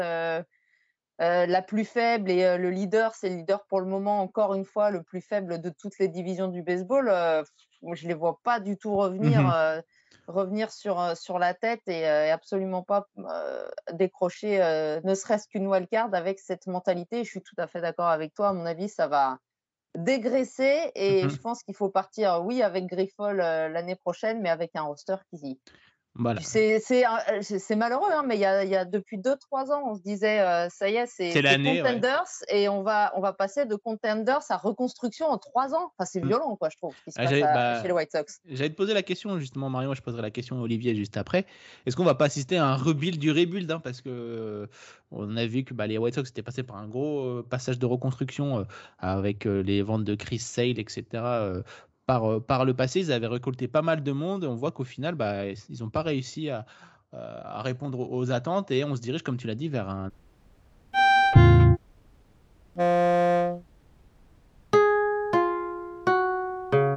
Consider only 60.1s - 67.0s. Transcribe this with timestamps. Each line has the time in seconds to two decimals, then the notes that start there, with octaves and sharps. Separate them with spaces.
60.94 G5
61.35 E2 A2 C#3 F4
62.78 F3
64.73 G#4
65.33 F4
66.07 F#4
66.72 C#3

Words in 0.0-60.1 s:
euh, la plus faible et le leader c'est le leader pour le moment encore une fois le plus faible de toutes les divisions du baseball, je les vois pas du tout revenir. Mmh revenir sur, euh, sur la tête et, euh, absolument pas euh, décrocher ne serait-ce qu'une wildcard avec cette mentalité. Je suis tout à fait d'accord avec toi. À mon avis, ça va dégraisser et mmh je pense qu'il faut partir, oui, avec Griffol l'année prochaine, mais avec un roster qui, c'est malheureux, hein, mais il y a, y a depuis 2-3 ans, on se disait, euh, ça y est, c'est contenders et on va, on va passer de contenders à reconstruction en 3 ans. Enfin, c'est mmh. violent, quoi, je trouve, ce qui se ah, passe bah, chez les White Sox. J'allais te poser la question, justement, Marion, je poserai la question à Olivier juste après. Est-ce qu'on va pas assister à un rebuild du rebuild hein, Parce que euh, on a vu que bah, les White Sox étaient passés par un gros euh, passage de reconstruction avec les ventes de Chris Sale, etc. Euh, par, le passé, ils avaient récolté pas mal de monde on voit qu'au final, bah, ils n'ont pas réussi à, euh, à, répondre aux attentes et on se dirige, comme tu l'as dit, vers un